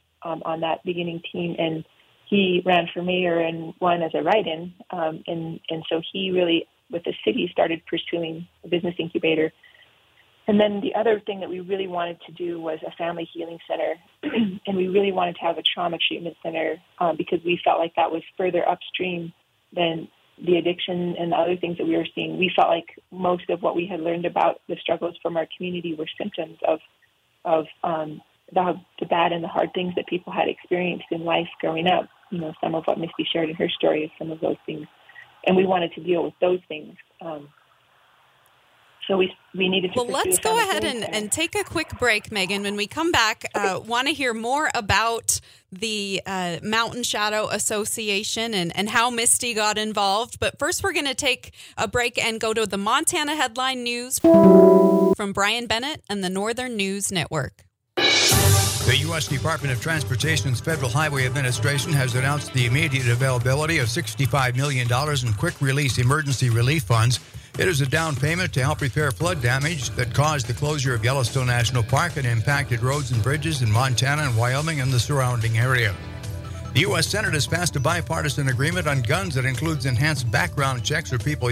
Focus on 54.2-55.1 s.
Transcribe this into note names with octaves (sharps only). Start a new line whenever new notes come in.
E4
G3
F#3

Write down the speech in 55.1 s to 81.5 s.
from Brian Bennett and the Northern News Network. The U.S. Department of Transportation's Federal Highway Administration has announced the immediate availability of $65 million in quick release emergency relief funds. It is a down payment to help repair flood damage that caused the closure of Yellowstone National Park and impacted roads and bridges in Montana and Wyoming and the surrounding area. The U.S. Senate has passed a bipartisan agreement on guns that includes enhanced background checks for people